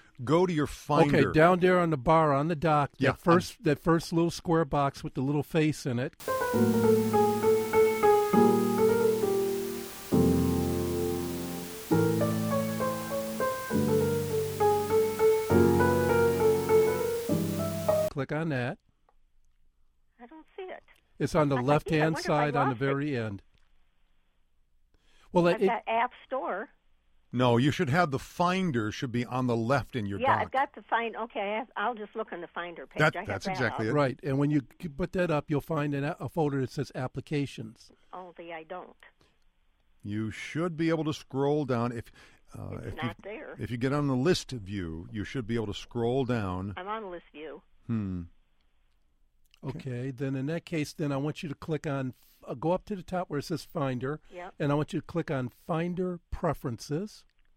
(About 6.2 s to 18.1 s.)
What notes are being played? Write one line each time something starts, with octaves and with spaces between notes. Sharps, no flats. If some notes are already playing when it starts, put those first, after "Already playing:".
C5
B4
A2 F#3 A#3 A#4
A#4
A4
G#4
A4
A4
G#4
A#2 G3 A#3 G#4
A4
A#4
A4
G4
F2 C3 E3 G3 A#3 A4
A2 E3 A3 A#4
D5
C#5
C5
C#5
C5
G2 D3 F#3 A3 B4
A4
A#4
A4
G#4
A4
A4
F#2 C#3 F3 A#3 A#4
B4
A#4
A4
A4
B4
A#4
G2 E3 G#3 D5
E5
D#5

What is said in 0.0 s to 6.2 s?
go to your Finder. Okay, down there on the bar on the dock, Yeah, that first that first little square box with the little face in it.